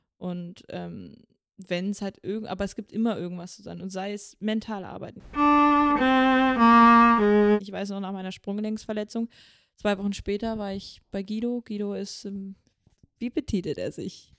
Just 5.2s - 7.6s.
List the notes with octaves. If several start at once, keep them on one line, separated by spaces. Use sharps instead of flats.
D4
C4
A#3
G#3